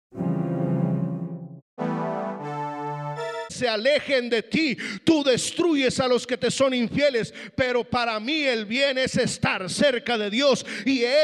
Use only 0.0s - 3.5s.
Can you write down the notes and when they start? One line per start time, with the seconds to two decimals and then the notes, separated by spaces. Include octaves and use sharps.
0.16 C#3 E3 F3 G3 C4 C#4
1.78 E3 G3 A3 B3
2.39 D3 A4
3.15 A#4 E5 A6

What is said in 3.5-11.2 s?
se alejen de ti, tú destruyes a los que te son infieles, pero para mí el bien es estar cerca de Dios y he